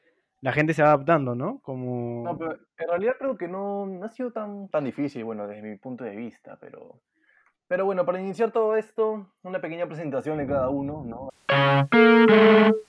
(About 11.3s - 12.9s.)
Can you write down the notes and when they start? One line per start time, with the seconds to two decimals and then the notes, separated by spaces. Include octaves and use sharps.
11.50 C#3 C#5
11.93 A#3 A4
12.29 G#3 A3